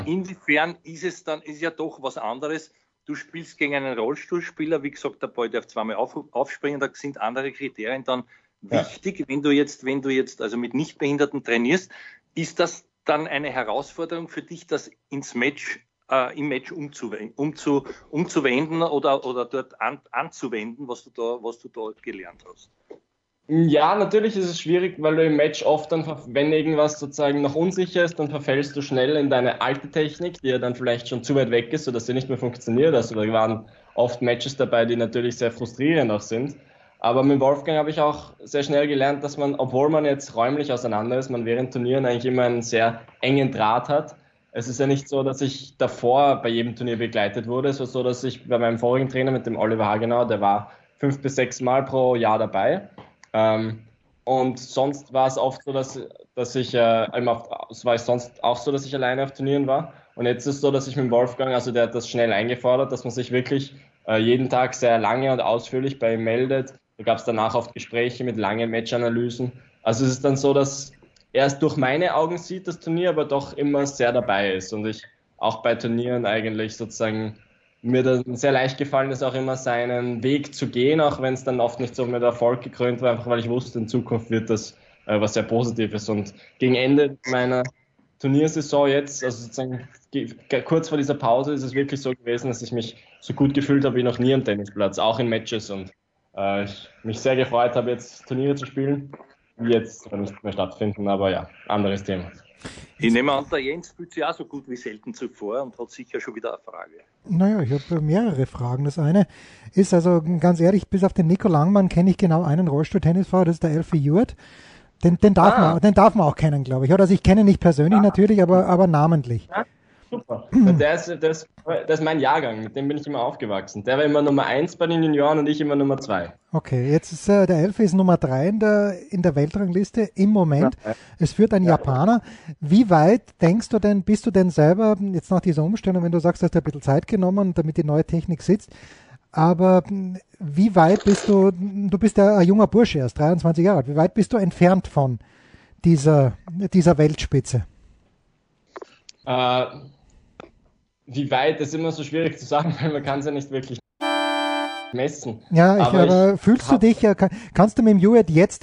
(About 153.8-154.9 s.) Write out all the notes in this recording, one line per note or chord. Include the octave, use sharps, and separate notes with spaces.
D4 E4 G5